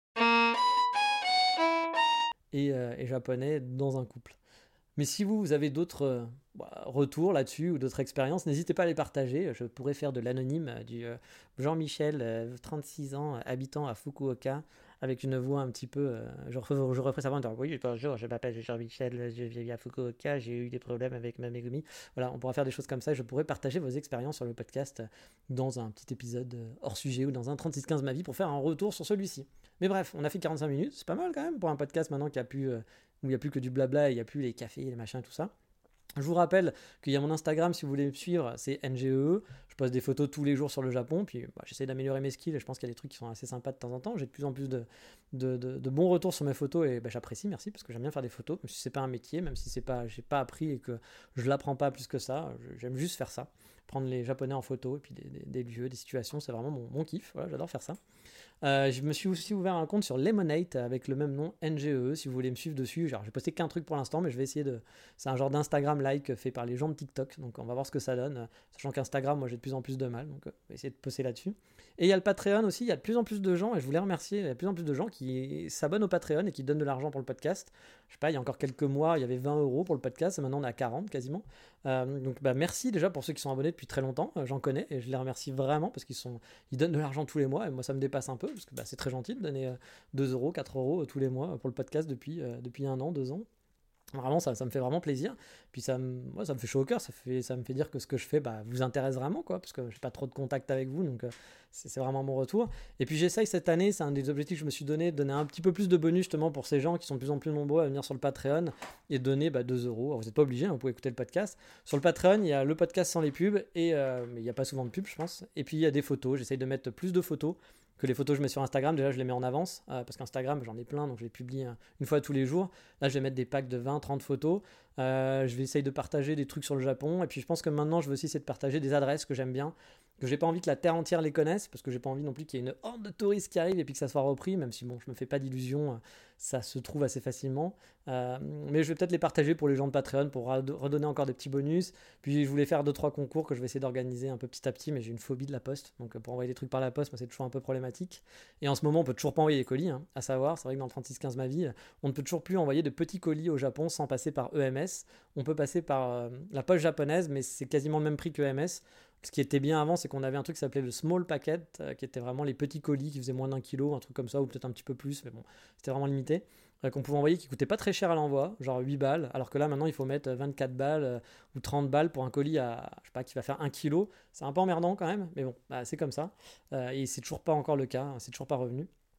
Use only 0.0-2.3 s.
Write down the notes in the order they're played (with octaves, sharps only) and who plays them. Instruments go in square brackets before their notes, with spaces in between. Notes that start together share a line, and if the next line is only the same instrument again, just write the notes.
[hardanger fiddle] A#3
B5
G#5
F#5
E4
A#5